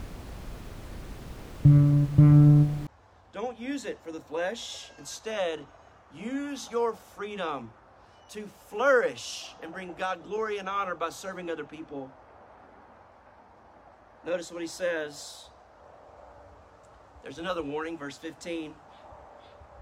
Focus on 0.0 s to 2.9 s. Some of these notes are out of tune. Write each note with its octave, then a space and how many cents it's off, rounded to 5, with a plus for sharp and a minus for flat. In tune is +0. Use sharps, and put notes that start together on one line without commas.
D3 -25
D3 +5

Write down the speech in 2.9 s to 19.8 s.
don't use it for the flesh. Instead, use your freedom to flourish and bring God glory and honor by serving other people. Notice what he says there's another warning, verse 15.